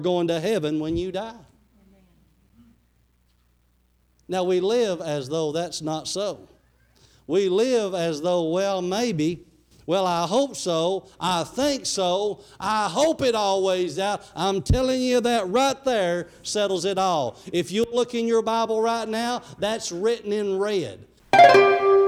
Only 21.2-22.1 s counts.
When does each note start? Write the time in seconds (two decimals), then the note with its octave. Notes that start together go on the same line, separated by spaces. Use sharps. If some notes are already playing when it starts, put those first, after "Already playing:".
21.33 G5
21.38 F5
21.44 C#5
21.49 C5
21.54 G4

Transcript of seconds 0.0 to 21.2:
going to heaven when you die. Now, we live as though that's not so. We live as though, well, maybe well, I hope so. I think so. I hope it always out. I'm telling you that right there settles it all. If you look in your Bible right now, that's written in red.